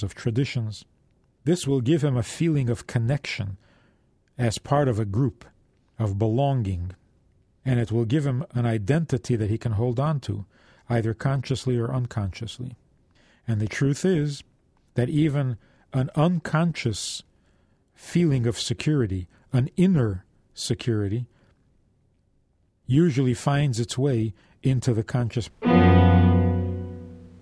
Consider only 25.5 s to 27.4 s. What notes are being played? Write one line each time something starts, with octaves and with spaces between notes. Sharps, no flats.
F#2 F3 B3